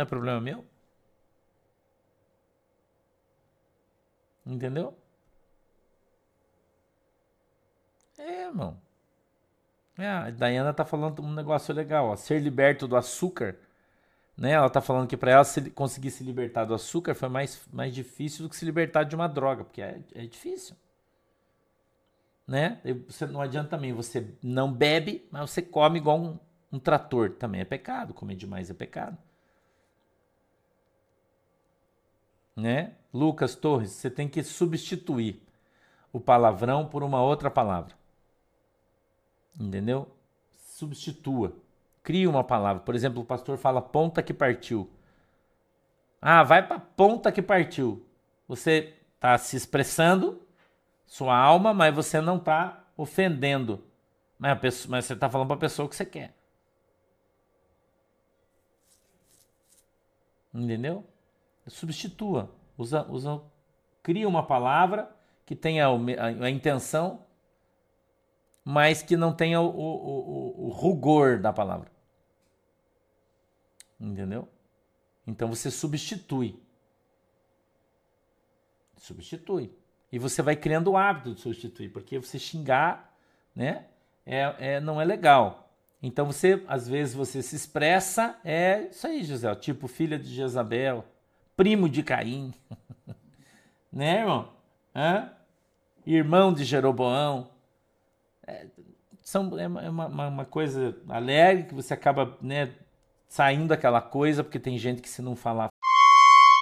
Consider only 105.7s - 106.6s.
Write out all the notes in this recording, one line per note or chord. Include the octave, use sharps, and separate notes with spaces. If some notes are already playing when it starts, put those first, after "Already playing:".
C6 C#6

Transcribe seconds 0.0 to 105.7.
problema meu. Entendeu? É, irmão. É, a Dayana tá falando um negócio legal, ó. Ser liberto do açúcar, né? Ela tá falando que para ela se, conseguir se libertar do açúcar foi mais, mais difícil do que se libertar de uma droga, porque é, é difícil. Né? Você, não adianta também, você não bebe, mas você come igual um, um trator. Também é pecado, comer demais é pecado. Né? Lucas Torres, você tem que substituir o palavrão por uma outra palavra. Entendeu? Substitua. Cria uma palavra. Por exemplo, o pastor fala ponta que partiu. Ah, vai para ponta que partiu. Você está se expressando, sua alma, mas você não está ofendendo. Mas, pessoa, mas você está falando para a pessoa o que você quer. Entendeu? Substitua. Usa, usa, cria uma palavra que tenha a, intenção mas que não tenha o, o, o, o rugor da palavra. Entendeu? Então você substitui. Substitui. E você vai criando o hábito de substituir, porque você xingar, né? É, é, não é legal. Então você, às vezes, você se expressa, é isso aí, José, tipo filha de Jezabel, primo de Caim, né, irmão? Hã? Irmão de Jeroboão. É, são, é uma, uma, uma, coisa alegre que você acaba né, saindo daquela coisa, porque tem gente que se não falar